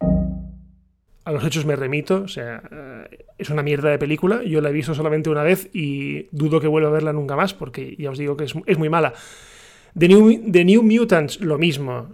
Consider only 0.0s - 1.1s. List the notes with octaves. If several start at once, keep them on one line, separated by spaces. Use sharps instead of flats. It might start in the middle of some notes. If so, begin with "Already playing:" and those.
A#1 E2 D#3 F#3 C4 D#5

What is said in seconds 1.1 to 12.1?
a los hechos me remito, o sea, eh, es una mierda de película, yo la he visto solamente una vez y dudo que vuelva a verla nunca más porque ya os digo que es, muy mala. The New, Mutants, lo mismo.